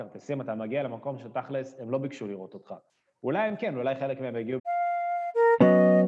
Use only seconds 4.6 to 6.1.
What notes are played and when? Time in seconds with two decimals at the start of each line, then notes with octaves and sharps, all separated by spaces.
4.66 F5
5.34 A#4
5.61 F#3 B3 C#4 D#5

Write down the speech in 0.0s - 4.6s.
כרטיסים, אתה מגיע למקום שתכלס, הם לא ביקשו לראות אותך. אולי הם כן, אולי חלק מהם הגיעו